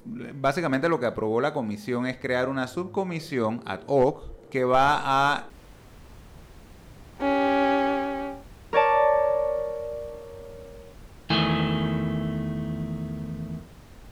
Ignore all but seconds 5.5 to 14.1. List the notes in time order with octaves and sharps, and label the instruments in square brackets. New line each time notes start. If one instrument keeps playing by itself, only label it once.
[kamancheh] C#4 G4
[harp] A#4 C#5 D5 A5
[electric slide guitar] E2 D#3 E3 A3 G#5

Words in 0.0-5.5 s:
Básicamente lo que aprobó la comisión es crear una subcomisión ad hoc que va a